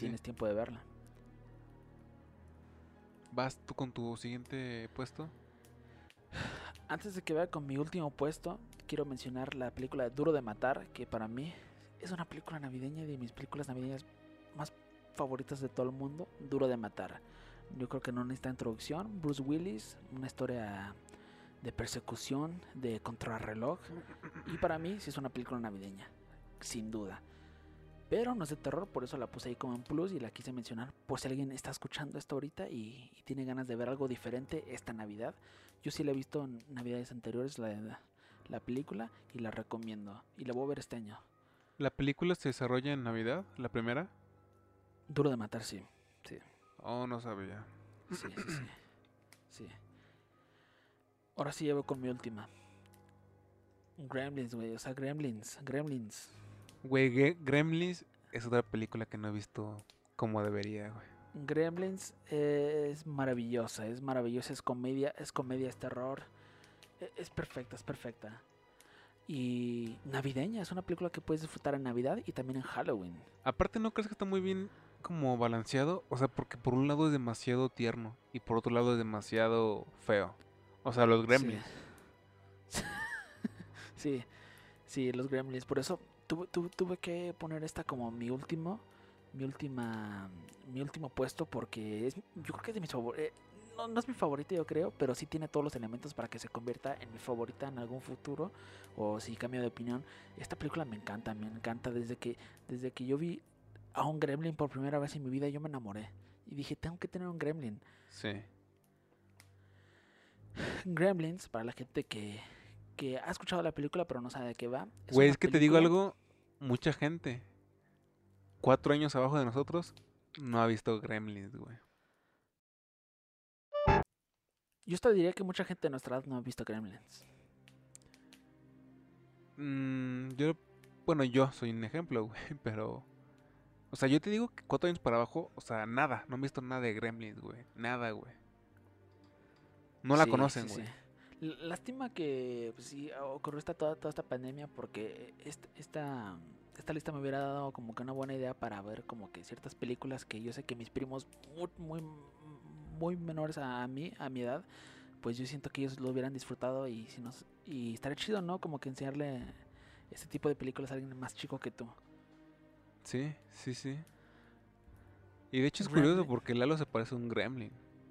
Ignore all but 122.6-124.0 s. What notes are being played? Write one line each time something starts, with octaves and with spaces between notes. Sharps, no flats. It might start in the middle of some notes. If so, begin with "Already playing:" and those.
D5
F#1 E2 G3 G#5 A5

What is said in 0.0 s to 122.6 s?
tienes tiempo de verla. ¿Vas tú con tu siguiente puesto? Antes de que vaya con mi último puesto, quiero mencionar la película de Duro de Matar, que para mí es una película navideña de mis películas navideñas más favoritas de todo el mundo, Duro de Matar. Yo creo que no necesita introducción. Bruce Willis, una historia de persecución, de contrarreloj. Y para mí sí es una película navideña, sin duda. Pero no es de terror, por eso la puse ahí como en plus y la quise mencionar. Por si alguien está escuchando esto ahorita y, tiene ganas de ver algo diferente esta Navidad. Yo sí la he visto en navidades anteriores, la, la película, y la recomiendo. Y la voy a ver este año. ¿La película se desarrolla en Navidad, la primera? Duro de matar, sí. Sí, Oh, no sabía. sí, sí. sí. Sí. Ahora sí llevo con mi última. Gremlins, güey. O sea, Gremlins. Gremlins. Güey, Gremlins es otra película que no he visto como debería, güey. Gremlins es maravillosa, es maravillosa, es comedia, es comedia, es terror, e- es perfecta, es perfecta. Y navideña, es una película que puedes disfrutar en Navidad y también en Halloween. Aparte, ¿no crees que está muy bien como balanceado? O sea, porque por un lado es demasiado tierno y por otro lado es demasiado feo. O sea, los Gremlins. Sí, sí, los Gremlins. Por eso tuve, tuve, tuve que poner esta como mi último, mi última, mi último puesto porque es, yo creo que es de mis favoritos. No, no es mi favorita, yo creo, pero sí tiene todos los elementos para que se convierta en mi favorita en algún futuro o si cambio de opinión. Esta película me encanta, me encanta desde que desde que yo vi a un Gremlin por primera vez en mi vida, yo me enamoré y dije tengo que tener un Gremlin. Sí. Gremlins, para la gente que, que ha escuchado la película pero no sabe de qué va. Güey, una es que te digo algo. Mucha gente, cuatro años abajo de nosotros, no ha visto Gremlins, güey.